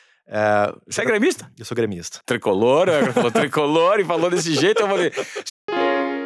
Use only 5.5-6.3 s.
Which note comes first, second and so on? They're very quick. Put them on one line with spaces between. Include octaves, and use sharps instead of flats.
G#4 F4 C#4 A#4